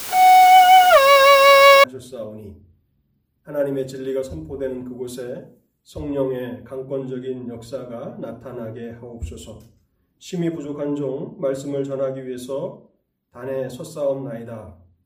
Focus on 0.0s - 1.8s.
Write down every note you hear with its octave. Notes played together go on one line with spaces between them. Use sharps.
F#5
C#5